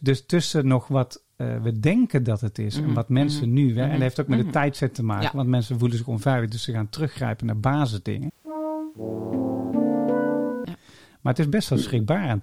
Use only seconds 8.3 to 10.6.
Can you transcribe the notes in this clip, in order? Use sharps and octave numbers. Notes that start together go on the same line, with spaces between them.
D#4
F#2 A2
C4
D3 A#3 C4 D4
B4